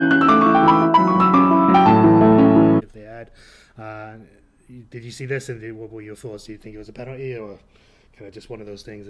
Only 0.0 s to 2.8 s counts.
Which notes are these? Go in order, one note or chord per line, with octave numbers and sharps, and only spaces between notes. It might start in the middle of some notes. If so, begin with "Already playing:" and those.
Already playing: E3 C#4 F#6 G6
C#4 F#6
E6
A3 D6
C#6
E3
G5
E3 B5
E4
F#3 B5
C#6
F#3 E6
C#4 D6
E4
F#3
G5
A2 A5
E3
A3
C#4
E3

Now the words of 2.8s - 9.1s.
if they had. Uh, did you see this? And what were your thoughts? Do you think it was a penalty or kind of just one of those things?